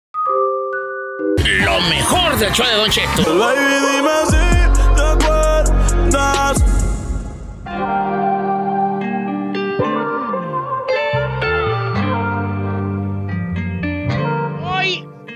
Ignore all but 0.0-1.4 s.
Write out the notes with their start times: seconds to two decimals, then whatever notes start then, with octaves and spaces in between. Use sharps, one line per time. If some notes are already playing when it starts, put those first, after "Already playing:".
0.14 D#6
0.25 G4 C5 D6
0.73 F#6
1.19 D#4 G4 B4